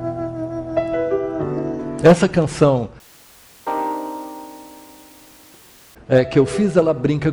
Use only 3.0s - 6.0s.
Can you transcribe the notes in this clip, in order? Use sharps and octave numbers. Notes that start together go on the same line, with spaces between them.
C4 D4 D#4 G4 A#4 C5